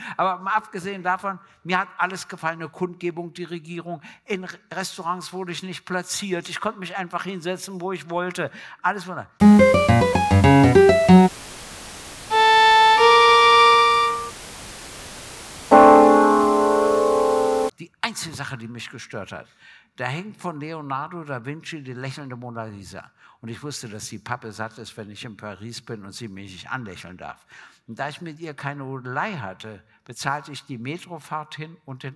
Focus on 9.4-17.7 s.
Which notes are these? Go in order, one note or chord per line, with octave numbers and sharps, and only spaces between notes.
G#3
C5
D5
A#2
B4
G#5
G2
C#3
B2
G4
E5
F#3
A4
A#4 D6
A3 C4 D4 G#4